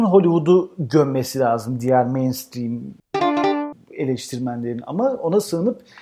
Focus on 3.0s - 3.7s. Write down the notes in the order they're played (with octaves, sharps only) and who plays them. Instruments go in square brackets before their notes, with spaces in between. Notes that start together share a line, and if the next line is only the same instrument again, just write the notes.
[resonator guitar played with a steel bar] G4
[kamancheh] D4 [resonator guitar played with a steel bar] F4
[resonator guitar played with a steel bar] F4
G4